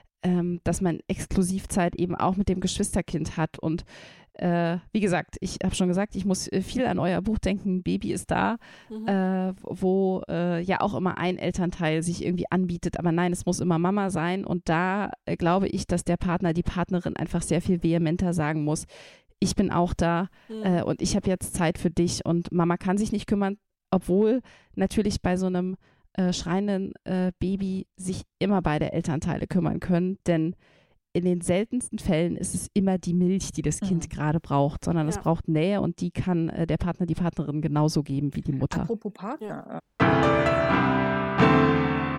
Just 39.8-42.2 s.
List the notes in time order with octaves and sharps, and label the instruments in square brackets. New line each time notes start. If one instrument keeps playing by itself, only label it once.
[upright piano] E1 D2 C3 E3 A3 E5
D5
E5
C2 C3 G3 D4
E2 D3 A3 C4